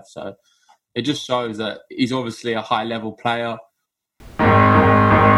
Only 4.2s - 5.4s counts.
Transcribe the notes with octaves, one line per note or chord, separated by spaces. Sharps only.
G#1 G#2 D#3
G#1 G#2 D#3
G#1 G#2 D#3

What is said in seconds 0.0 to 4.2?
So it just shows that he's obviously a high level player.